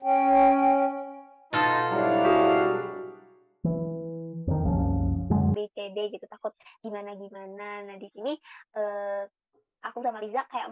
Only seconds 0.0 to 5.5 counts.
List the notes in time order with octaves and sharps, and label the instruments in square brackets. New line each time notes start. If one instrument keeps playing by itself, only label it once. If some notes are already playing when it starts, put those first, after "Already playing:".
[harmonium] C#4 [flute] G5
[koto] B2 F4 A4 [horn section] D#4
[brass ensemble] G#2 E4 F5 [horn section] F#3 G3 D4
[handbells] F#4 G#4
[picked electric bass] E3
F2 D#3
F#1 C2 F3 C#4
F#2 D3 F#3 G#3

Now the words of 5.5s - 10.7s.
B C D gitu takut gimana gimana nah di sini uh, aku sama Riza kayak